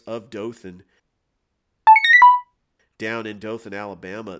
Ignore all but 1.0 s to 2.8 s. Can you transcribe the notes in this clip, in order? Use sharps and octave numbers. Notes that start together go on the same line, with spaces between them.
A5
C#7
A#6
B6
B5